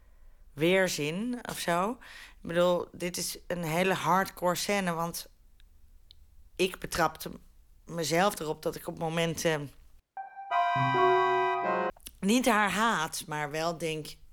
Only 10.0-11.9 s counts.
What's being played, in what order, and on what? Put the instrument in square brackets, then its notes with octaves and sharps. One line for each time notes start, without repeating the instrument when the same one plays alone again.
[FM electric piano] G5
[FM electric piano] F5 C6 [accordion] G5 B5 D#6
[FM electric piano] C3 C#6
F#4 F5 C#6
[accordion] F#3 G#3 C5 [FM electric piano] F4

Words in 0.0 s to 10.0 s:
weerzin of zo. Ik bedoel, dit is een hele hardcore scène, want ik betrapte mezelf erop dat ik op momenten